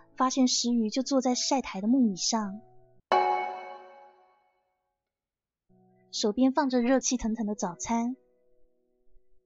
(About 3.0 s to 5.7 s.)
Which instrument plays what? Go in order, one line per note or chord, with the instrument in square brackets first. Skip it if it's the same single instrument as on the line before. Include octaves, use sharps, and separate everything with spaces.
[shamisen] F#4 [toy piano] C#5 G#5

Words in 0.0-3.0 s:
发现石鱼就坐在晒台的木椅上，